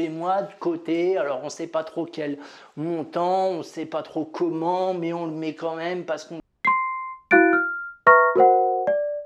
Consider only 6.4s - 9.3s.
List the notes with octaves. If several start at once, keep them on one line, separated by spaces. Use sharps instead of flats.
C6 C7
E4 F#4 F5 F#6 A6 D7
F6
B4 E5 A#5 C#6 F6 A#6
F#4 A#4 C5 F#5
D5